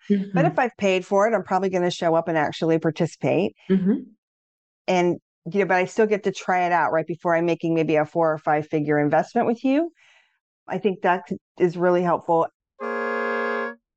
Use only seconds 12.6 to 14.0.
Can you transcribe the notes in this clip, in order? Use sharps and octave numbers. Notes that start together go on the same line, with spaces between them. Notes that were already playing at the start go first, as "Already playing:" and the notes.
A#3 G#4 C5 C#5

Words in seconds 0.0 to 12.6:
Mm-hmm. But if I've paid for it, I'm probably going to show up and actually participate. Mm-hmm. And you know, but I still get to try it out right before I'm making maybe a four or five figure investment with you. I think that is really helpful.